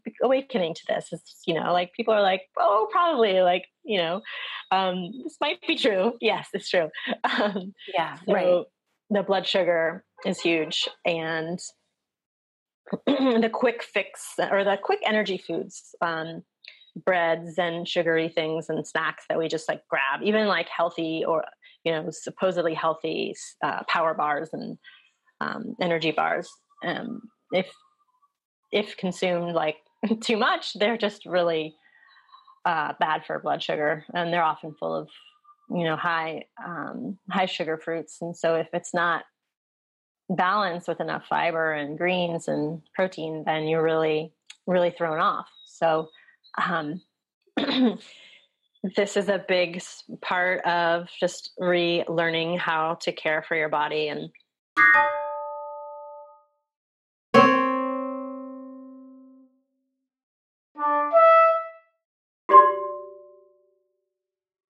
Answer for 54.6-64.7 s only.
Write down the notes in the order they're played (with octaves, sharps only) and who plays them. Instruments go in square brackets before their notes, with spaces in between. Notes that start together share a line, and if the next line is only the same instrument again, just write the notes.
[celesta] D6 D#6 F#6 G#6 A#6 C7
D5 A5 D#6
[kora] C4 C#5
[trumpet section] D4
E5
[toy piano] F#4 G4 D5 C6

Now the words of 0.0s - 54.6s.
awakening to this. It's you know like people are like oh probably like you know um, this might be true. Yes, it's true. Um, yeah, so right. The blood sugar is huge and. the quick fix or the quick energy foods um, breads and sugary things and snacks that we just like grab even like healthy or you know supposedly healthy uh, power bars and um, energy bars. Um, if if consumed like too much, they're just really uh, bad for blood sugar, and they're often full of you know high um, high sugar fruits. And so if it's not balanced with enough fiber and greens and protein, then you're really really thrown off. So um, this is a big part of just relearning how to care for your body and